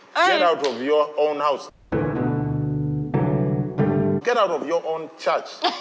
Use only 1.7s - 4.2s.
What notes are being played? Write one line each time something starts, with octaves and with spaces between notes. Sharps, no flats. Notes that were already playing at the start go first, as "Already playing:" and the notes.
D2 A#2 E3 A3
D2 B2 D3
C2 D3 E3 F#3
G#1 D3 G3 A3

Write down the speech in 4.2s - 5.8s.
Get out of your own church.